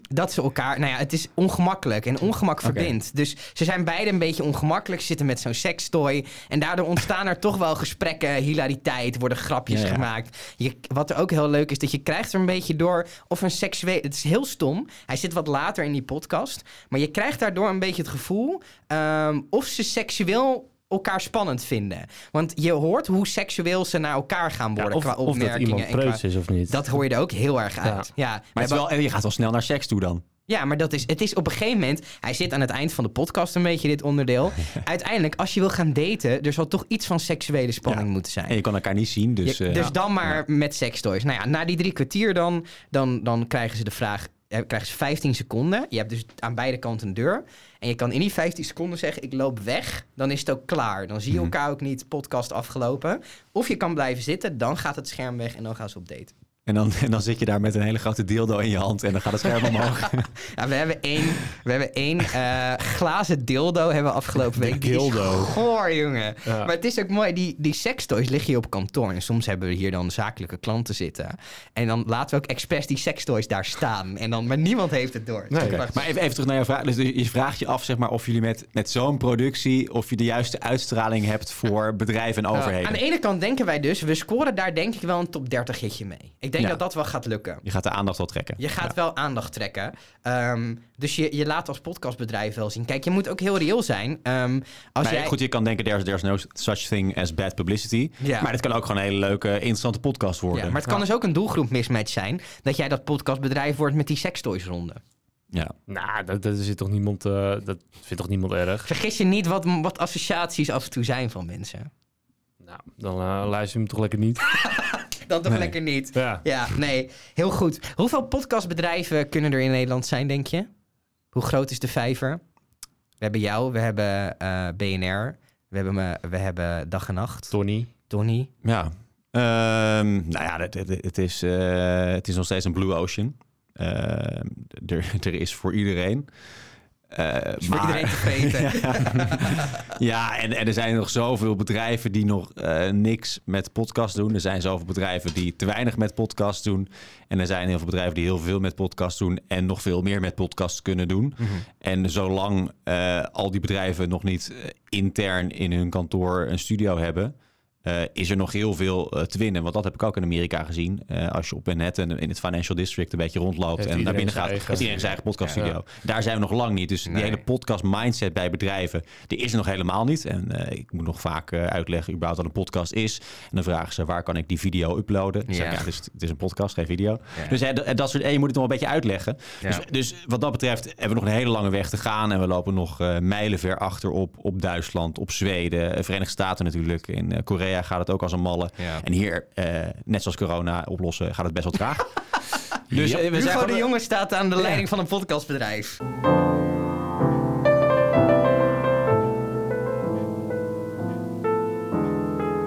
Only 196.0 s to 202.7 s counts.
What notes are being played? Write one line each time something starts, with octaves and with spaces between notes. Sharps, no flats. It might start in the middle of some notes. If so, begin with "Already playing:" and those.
Already playing: C2 B2 G#3 C4 A4
F2 D3 F3 B3 C5
D2 C3 E3
D5
D5
C5
D5
C2 C3 E3 B3 E5
D5
C5
C5
C5
C2 B2 A3 A4
A4
B4
C5
G#2 E3 A3
B4
A2 F3 B3
A4
E2 D3 G#3
G#4